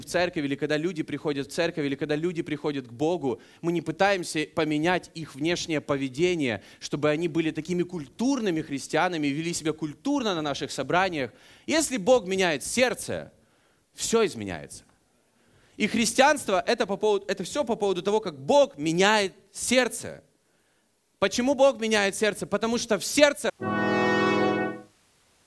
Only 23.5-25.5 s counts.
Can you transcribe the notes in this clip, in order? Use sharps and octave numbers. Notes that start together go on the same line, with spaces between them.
G#2 B2 E3 F#4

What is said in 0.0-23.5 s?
в церковь, или когда люди приходят в церковь, или когда люди приходят к Богу, мы не пытаемся поменять их внешнее поведение, чтобы они были такими культурными христианами, вели себя культурно на наших собраниях. Если Бог меняет сердце, все изменяется. И христианство это, по поводу, это все по поводу того, как Бог меняет сердце. Почему Бог меняет сердце? Потому что в сердце